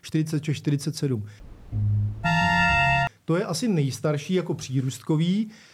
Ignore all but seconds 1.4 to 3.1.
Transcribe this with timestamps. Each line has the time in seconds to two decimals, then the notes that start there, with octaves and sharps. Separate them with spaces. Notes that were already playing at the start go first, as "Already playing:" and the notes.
1.72 G#1 G#2
2.25 E3 F5 A5 A#5
2.41 F#1 F3
2.69 C#2